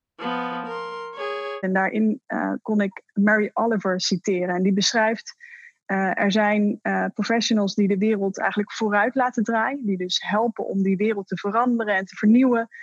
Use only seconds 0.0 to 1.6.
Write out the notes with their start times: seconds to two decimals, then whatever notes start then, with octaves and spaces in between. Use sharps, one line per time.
0.19 F3 B3
0.67 A#4 C6
1.14 G#4 C#5